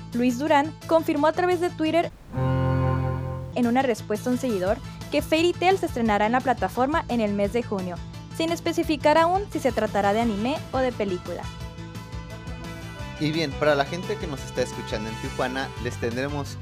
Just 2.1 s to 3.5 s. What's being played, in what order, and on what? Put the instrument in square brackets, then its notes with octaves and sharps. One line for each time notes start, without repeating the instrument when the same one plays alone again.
[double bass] F2 C3